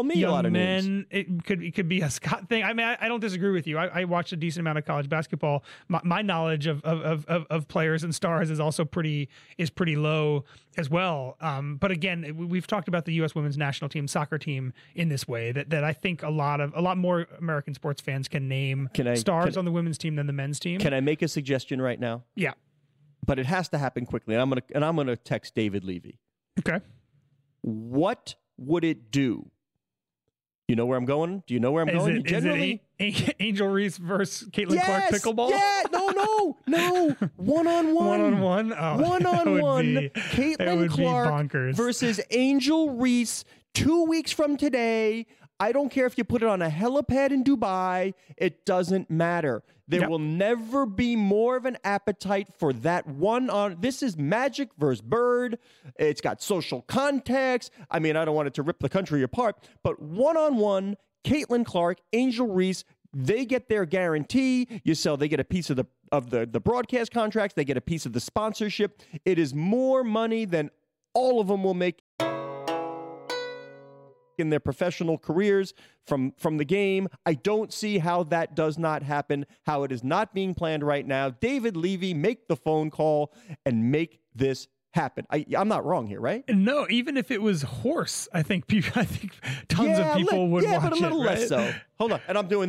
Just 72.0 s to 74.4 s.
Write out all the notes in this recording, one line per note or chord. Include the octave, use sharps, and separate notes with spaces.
C#3 A#3 B3 E4
E3
B4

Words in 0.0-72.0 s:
me a lot of names. men. It could it could be a Scott thing. I mean, I, I don't disagree with you. I, I watched a decent amount of college basketball. My, my knowledge of, of, of, of players and stars is also pretty is pretty low as well. Um, but again, we- we've talked about the U.S. women's national team soccer team in this way that, that I think a lot of a lot more American sports fans can name Can I- stars can- on the women's team than the men's team. Can I make a suggestion right now? yeah. But it has to happen quickly. And I'm gonna and I'm gonna text David Levy. Okay. What would it do You know where I'm going? Do you know where I'm Is going? it, Generally, it Angel Reese versus Caitlin Clark pickleball? Yeah, no, no, no. One on one. One on one? Oh, one on one. be- Caitlin Clark versus Angel Reese. Two weeks from today. I don't care if you put it on a helipad in Dubai. It doesn't matter. There Yep. will never be more of an appetite for that one on. This is Magic versus Bird. It's got social context. I mean, I don't want it to rip the country apart, but one on one, Caitlin Clark, Angel Reese, they get their guarantee. You sell, they get a piece of the of the the broadcast contracts. They get a piece of the sponsorship. It is more money than all of them will make